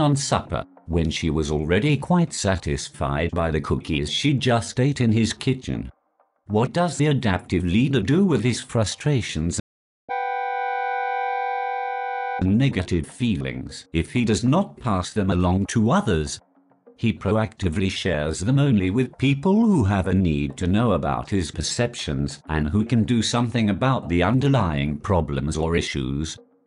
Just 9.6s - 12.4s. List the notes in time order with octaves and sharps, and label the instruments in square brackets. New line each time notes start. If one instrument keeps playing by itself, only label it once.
[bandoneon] B4 F#5 G5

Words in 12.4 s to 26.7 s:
and negative feelings if he does not pass them along to others? He proactively shares them only with people who have a need to know about his perceptions and who can do something about the underlying problems or issues.